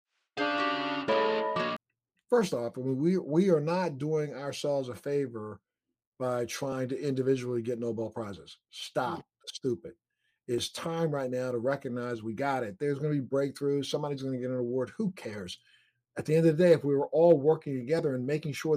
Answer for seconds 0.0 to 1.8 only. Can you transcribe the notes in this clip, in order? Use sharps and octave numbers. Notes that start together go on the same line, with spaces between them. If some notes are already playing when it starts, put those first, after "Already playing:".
C#4 D4 G#4 C5 F5
F#4 G4
A3 E4 G#4 A4 C#5 D#5 A5 B5
F3 A#3 F#4 C#5 D6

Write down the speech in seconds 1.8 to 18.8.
first off, I mean, we we are not doing ourselves a favor by trying to individually get Nobel Prizes. Stop. Mm. Stupid. It's time right now to recognize we got it. There's going to be breakthroughs. Somebody's going to get an award. Who cares? At the end of the day, if we were all working together and making sure